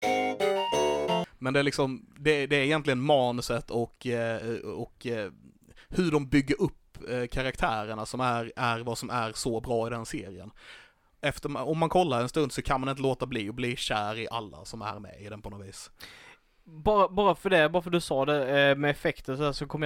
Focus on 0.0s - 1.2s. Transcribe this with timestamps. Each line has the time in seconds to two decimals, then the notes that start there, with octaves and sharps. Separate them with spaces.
0.03 G#2 C4 A#4 F#5
0.40 G3 G#4 F#5
0.56 A#5
0.72 D2 E4 F#4 C#5
1.08 F3 A3 A#5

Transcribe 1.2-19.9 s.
Men det är liksom, det, det är egentligen manuset och, eh, och eh, hur de bygger upp Eh, karaktärerna som är, är vad som är så bra i den serien. efter, om man kollar en stund så kan man inte låta bli att bli kär i alla som är med i den på något vis. Bara, bara för det, bara för du sa det eh, med effekter så, så kommer